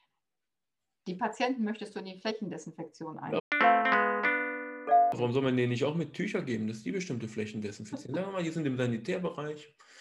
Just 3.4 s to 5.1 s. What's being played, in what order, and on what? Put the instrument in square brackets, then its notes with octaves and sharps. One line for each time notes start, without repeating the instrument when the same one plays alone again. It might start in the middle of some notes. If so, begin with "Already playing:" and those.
[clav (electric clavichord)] D4
[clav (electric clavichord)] A3 C4 [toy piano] F4 B4 F5 B5
[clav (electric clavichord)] C4
G#3 B3
B3 D4
[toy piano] A4 D5 F5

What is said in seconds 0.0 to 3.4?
Die Patienten möchtest du in die Flächendesinfektion einbinden?